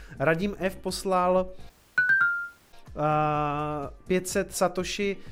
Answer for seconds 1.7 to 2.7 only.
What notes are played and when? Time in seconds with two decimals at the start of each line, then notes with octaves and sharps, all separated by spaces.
1.98 F#6
2.09 G6
2.21 F6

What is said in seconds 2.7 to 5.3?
uh, 500 satoshi.